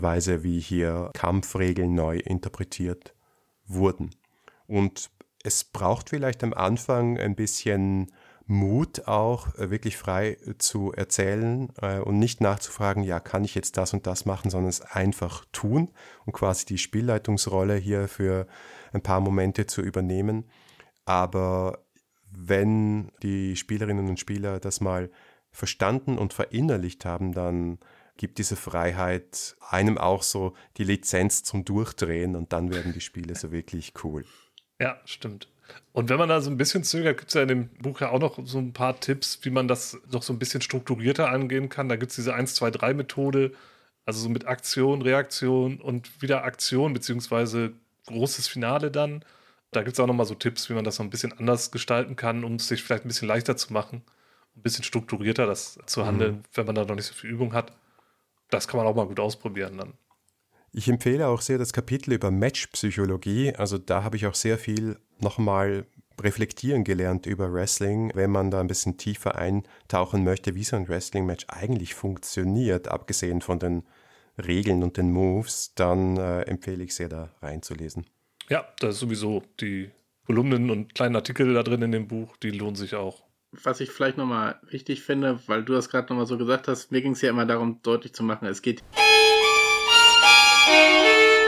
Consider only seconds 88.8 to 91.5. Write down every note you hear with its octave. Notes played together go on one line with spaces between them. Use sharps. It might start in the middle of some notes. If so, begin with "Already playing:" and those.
A4 G#5
D6
A#5 F6
G#5 D6
D#4 F#4
A4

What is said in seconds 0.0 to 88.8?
Weise, wie hier Kampfregeln neu interpretiert wurden. Und es braucht vielleicht am Anfang ein bisschen Mut auch, äh, wirklich frei zu erzählen äh, und nicht nachzufragen, ja, kann ich jetzt das und das machen, sondern es einfach tun und quasi die Spielleitungsrolle hier für ein paar Momente zu übernehmen. Aber wenn die Spielerinnen und Spieler das mal verstanden und verinnerlicht haben, dann gibt diese Freiheit einem auch so die Lizenz zum Durchdrehen und dann werden die Spiele so wirklich cool. Ja, stimmt. Und wenn man da so ein bisschen zögert, gibt es ja in dem Buch ja auch noch so ein paar Tipps, wie man das noch so ein bisschen strukturierter angehen kann. Da gibt es diese 1, 2, 3 Methode, also so mit Aktion, Reaktion und wieder Aktion, beziehungsweise großes Finale dann. Da gibt es auch noch mal so Tipps, wie man das noch ein bisschen anders gestalten kann, um es sich vielleicht ein bisschen leichter zu machen, ein bisschen strukturierter das zu handeln, mhm. wenn man da noch nicht so viel Übung hat. Das kann man auch mal gut ausprobieren dann. Ich empfehle auch sehr das Kapitel über Matchpsychologie. Also da habe ich auch sehr viel nochmal reflektieren gelernt über Wrestling, wenn man da ein bisschen tiefer eintauchen möchte, wie so ein Wrestling-Match eigentlich funktioniert, abgesehen von den Regeln und den Moves, dann äh, empfehle ich sehr, da reinzulesen. Ja, das ist sowieso die Kolumnen und kleinen Artikel da drin in dem Buch, die lohnen sich auch was ich vielleicht nochmal wichtig finde, weil du das gerade nochmal so gesagt hast, mir ging es ja immer darum, deutlich zu machen, es geht